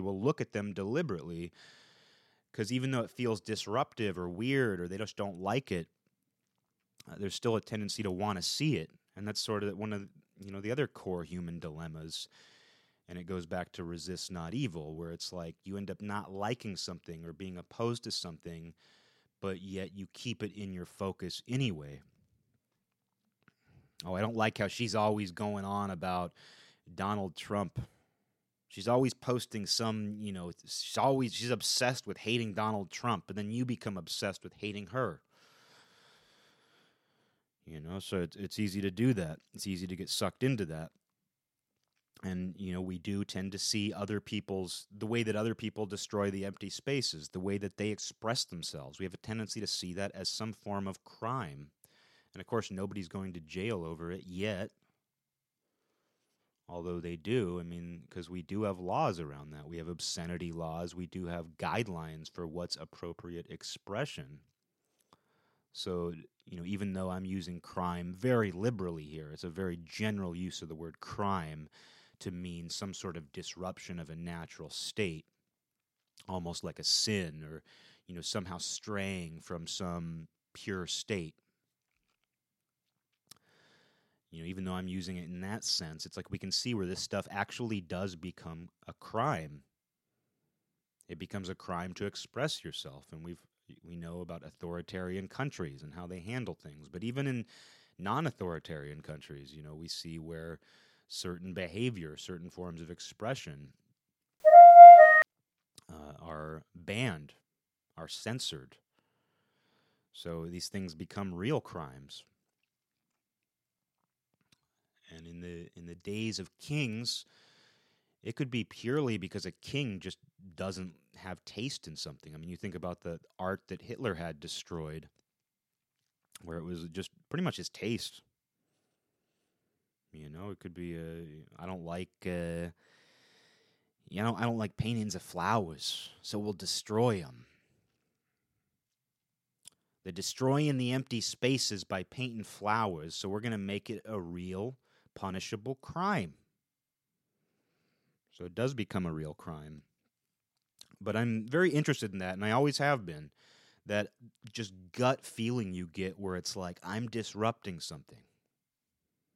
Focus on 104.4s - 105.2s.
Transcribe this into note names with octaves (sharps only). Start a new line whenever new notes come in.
D#5
F5
F5
D#5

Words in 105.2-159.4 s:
uh, are banned, are censored. So these things become real crimes. And in the in the days of kings, it could be purely because a king just doesn't have taste in something. I mean, you think about the art that Hitler had destroyed, where it was just pretty much his taste. You know, it could be a I don't like uh, you know I don't like paintings of flowers, so we'll destroy them. They're destroying the empty spaces by painting flowers, so we're going to make it a real punishable crime. So it does become a real crime. But I'm very interested in that, and I always have been. That just gut feeling you get where it's like, I'm disrupting something.